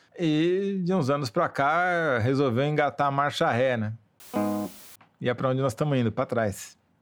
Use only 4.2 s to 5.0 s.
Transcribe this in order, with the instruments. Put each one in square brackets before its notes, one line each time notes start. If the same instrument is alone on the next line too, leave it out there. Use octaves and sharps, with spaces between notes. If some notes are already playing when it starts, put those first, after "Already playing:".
[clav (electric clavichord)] G#2 G#3 B3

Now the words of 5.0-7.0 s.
E é para onde nós estamos indo, para trás.